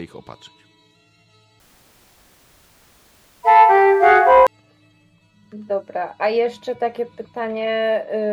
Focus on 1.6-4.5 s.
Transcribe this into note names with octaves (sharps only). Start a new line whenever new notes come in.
A4 F5 B5
G4
F#4 G#4 F5
C5 B5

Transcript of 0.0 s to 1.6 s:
ich opatrzyć.